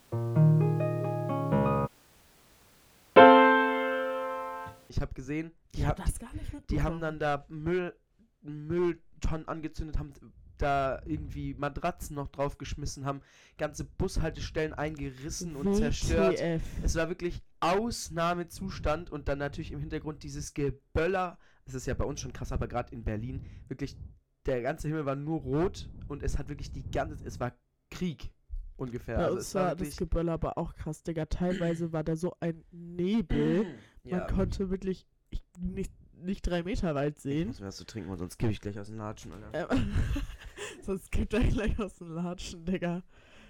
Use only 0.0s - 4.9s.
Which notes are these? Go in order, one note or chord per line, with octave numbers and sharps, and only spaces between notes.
A#2
D#3
G#4
D#5
G#4
C#4
C#2
D#6
C4 A4 C5 F5